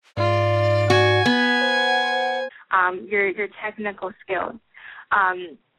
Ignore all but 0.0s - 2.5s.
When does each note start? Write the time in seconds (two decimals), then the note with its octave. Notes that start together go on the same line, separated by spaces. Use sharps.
0.17 G#2 F4 D5
0.90 F#4 G#5
1.26 B3 G#6
1.61 C5 F#5